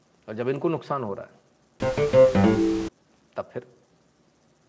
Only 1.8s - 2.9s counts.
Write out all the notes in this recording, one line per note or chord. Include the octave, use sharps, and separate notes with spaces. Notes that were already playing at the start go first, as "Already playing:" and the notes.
C3
D3
C3
G2
A2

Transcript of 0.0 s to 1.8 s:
और जब इनको नुकसान हो रहा है,